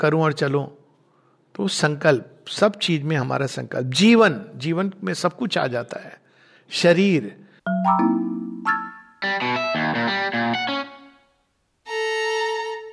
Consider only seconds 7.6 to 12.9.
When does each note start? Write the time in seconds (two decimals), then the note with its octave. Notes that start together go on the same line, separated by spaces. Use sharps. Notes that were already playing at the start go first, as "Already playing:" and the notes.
7.67 F#3
7.85 G5 A#5 B5 D6 E6
7.99 A#3 C4 D#4 E4
8.65 A5 C#6 E6 F6 G#6 A6
9.24 G3
9.42 B2
9.56 E5
9.75 D#2
9.95 A#2
10.08 G3
10.33 A#2
10.55 F#5
10.69 C#4
11.88 A4 A#5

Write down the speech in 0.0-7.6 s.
करूँ और चलो। तो संकल्प, सब चीज़ में हमारा संकल्प। जीवन जीवन में सब कुछ आ जाता है। शरीर,